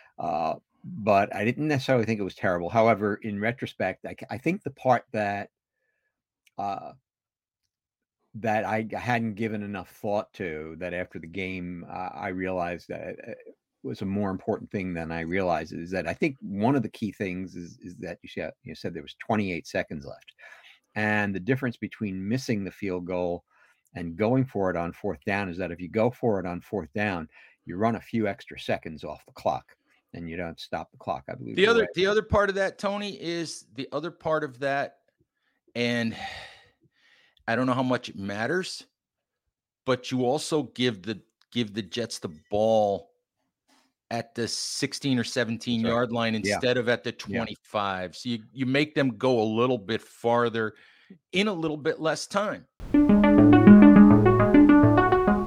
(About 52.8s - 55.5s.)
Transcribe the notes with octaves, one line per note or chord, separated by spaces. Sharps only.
D4
G#3
D4
A2
F#4
G#3
D4
G#3
A2
F#4
G#3
D4
D4
A2
F#4
F#4
G#3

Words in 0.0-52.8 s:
Uh, but I didn't necessarily think it was terrible. However, in retrospect, I, I think the part that uh, that I hadn't given enough thought to. That after the game, uh, I realized that it was a more important thing than I realized. Is that I think one of the key things is is that you said you said there was 28 seconds left, and the difference between missing the field goal and going for it on fourth down is that if you go for it on fourth down, you run a few extra seconds off the clock and you don't stop the clock. I believe the other the other part of that, Tony, is the other part of that and I don't know how much it matters, but you also give the give the Jets the ball at the 16 or 17 yard line instead yeah. of at the 25. Yeah. So you, you make them go a little bit farther in a little bit less time.